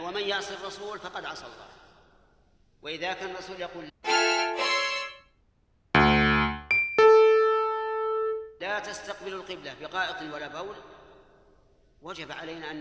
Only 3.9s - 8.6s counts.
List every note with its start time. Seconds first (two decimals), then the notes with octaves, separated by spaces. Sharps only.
4.05 F4 A4 E5 G5 G#5 F6
4.56 C#5 D5 C6 E6
5.94 D2
6.71 D7
6.98 A4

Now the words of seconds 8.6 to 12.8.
لا تستقبلوا القبلة بغائط ولا بول وجب علينا أن